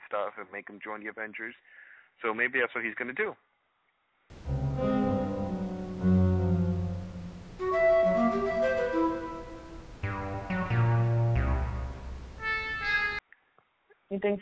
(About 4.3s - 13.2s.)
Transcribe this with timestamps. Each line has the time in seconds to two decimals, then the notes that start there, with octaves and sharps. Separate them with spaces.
4.44 C#2 C3
4.76 G#3 C4
5.06 G2
5.41 F#3
5.98 F#2 F#3
6.36 F3
7.59 F#4
7.73 E5
8.04 F#3
8.16 A#3
8.32 G4
8.45 E5
8.62 C5
8.77 B4
8.92 E4
10.03 G2
10.50 F#3
10.70 A#2
11.36 C2
12.41 A4
12.82 G#4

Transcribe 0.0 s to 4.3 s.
stuff, and make him join the Avengers. So maybe that's what he's going to do.